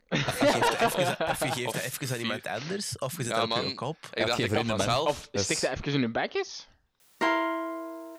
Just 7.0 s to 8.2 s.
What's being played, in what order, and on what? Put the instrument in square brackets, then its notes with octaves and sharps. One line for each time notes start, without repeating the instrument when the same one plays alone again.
[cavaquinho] E4 A#4 F5 C6